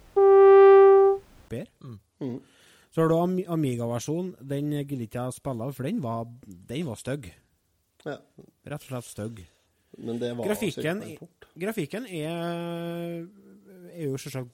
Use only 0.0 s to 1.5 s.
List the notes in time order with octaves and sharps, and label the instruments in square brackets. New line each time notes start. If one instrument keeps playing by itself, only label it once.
[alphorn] G4